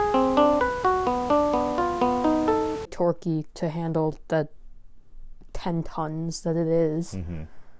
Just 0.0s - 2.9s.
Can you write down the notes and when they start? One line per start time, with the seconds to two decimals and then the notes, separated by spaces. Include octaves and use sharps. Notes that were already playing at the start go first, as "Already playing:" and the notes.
Already playing: G#4
0.14 C4
0.37 D4
0.61 B4
0.85 F#4
1.07 B3
1.30 D4
1.53 B3
1.78 F4
2.01 B3
2.24 D#4
2.48 A4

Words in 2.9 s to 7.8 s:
torquey to handle the 10 tons that it is. hmm